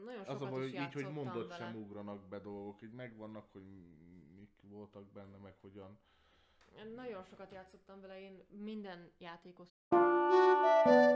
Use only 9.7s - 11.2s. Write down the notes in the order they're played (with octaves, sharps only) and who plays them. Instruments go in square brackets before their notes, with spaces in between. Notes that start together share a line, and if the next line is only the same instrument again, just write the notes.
[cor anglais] D4 [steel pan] F4
[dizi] F#4
E5
[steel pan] B3 [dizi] D5